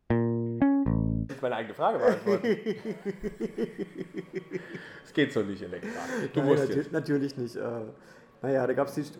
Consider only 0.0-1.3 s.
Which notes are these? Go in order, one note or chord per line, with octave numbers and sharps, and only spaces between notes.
A#2
C#4
A1